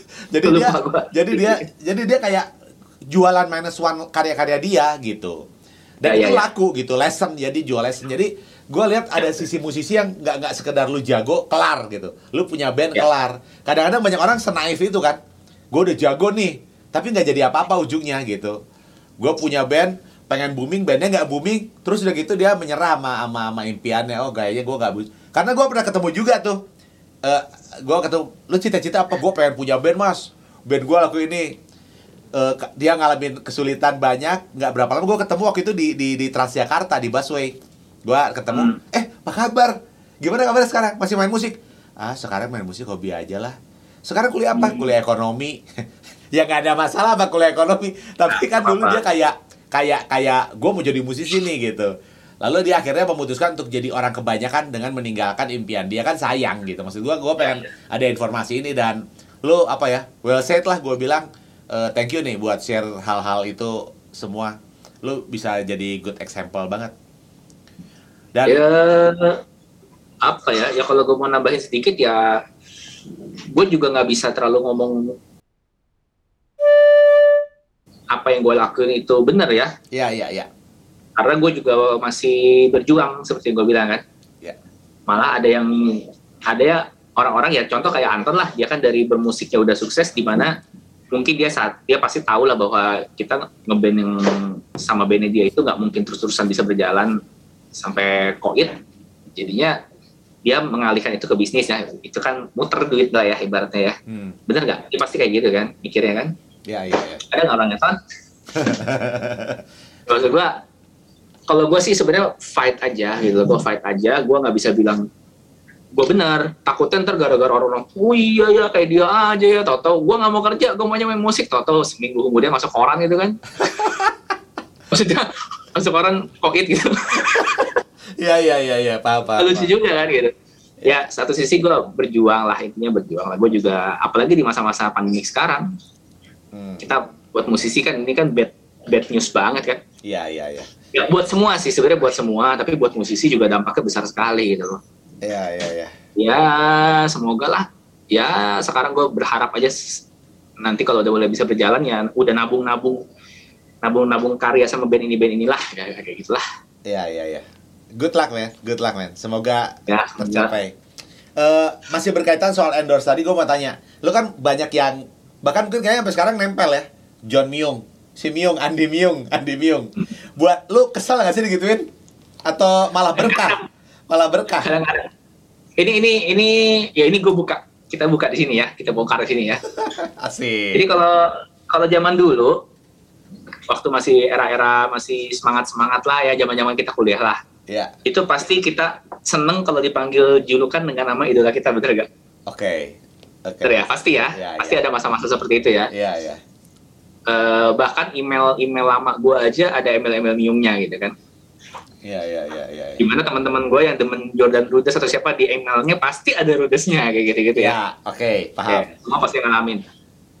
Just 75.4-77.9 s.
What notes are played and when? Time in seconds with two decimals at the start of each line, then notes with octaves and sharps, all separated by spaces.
76.60 D5